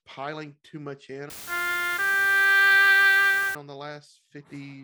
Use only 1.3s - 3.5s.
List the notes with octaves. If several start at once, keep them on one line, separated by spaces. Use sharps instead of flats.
F4
G4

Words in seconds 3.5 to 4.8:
on the last 50,